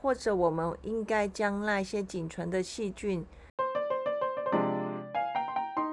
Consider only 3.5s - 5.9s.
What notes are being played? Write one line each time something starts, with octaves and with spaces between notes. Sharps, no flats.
C5
D5
C5
D5
C5
D5
C5
C3 F3 G#3 D4 D5
F5 G#5
G5 A#5
C6
G5 A#5
D#4 C6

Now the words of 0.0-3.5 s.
或者我们应该将那些仅存的细菌